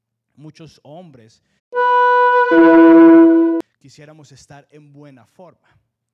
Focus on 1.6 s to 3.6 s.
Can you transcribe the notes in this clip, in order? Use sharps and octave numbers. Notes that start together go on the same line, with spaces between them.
B4
E4